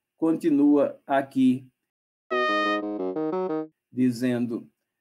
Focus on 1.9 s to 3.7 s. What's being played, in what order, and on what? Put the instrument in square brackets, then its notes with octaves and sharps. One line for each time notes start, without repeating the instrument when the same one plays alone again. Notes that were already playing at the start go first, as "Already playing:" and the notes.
[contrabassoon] B2 [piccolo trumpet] D#5
[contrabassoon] G#2
G#2
G#2
F#2
D#3
F#3
D#3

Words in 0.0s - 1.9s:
continua aqui